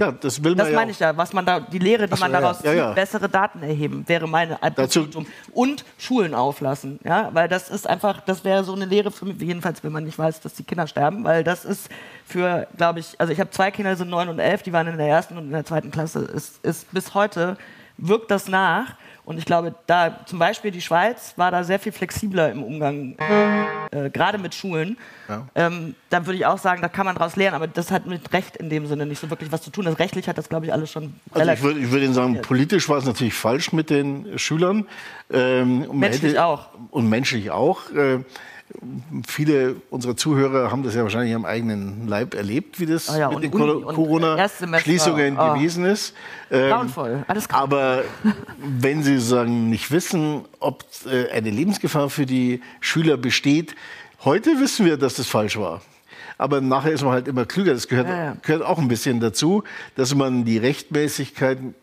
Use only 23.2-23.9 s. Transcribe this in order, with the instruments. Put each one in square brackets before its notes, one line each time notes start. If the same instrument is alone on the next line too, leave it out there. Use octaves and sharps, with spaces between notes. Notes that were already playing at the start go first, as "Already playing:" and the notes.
Already playing: [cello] D#3
[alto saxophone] G#3